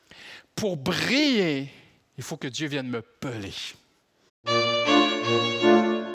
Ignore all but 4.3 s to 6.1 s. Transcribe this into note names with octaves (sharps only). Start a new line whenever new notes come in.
A#2 D5
A3 D4 F4 C#5
A#2 C#5
A3 D4 F4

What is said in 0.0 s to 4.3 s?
Pour briller, il faut que Dieu vienne me peler.